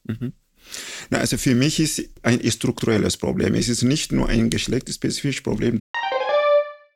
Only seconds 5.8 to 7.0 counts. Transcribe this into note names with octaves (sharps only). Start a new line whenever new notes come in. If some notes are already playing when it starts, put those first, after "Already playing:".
A#5
G5
C5
G#5
D5